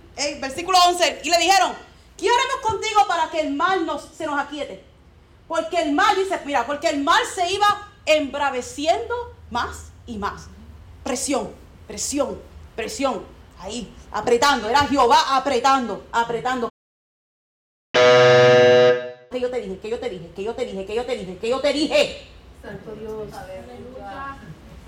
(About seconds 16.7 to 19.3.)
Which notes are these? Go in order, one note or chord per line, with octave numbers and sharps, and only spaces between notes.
B4 D#5